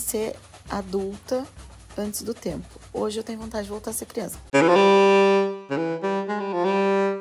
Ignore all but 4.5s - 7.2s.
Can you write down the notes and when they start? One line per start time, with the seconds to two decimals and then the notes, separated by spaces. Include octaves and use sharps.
4.54 C#3
4.61 E3
4.69 F3
4.76 G3
5.70 C#3
5.77 E3
6.03 G3
6.29 G#3
6.40 G3
6.53 F3
6.65 G3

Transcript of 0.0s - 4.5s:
ser adulta antes do tempo. Hoje eu tenho vontade de voltar a ser criança,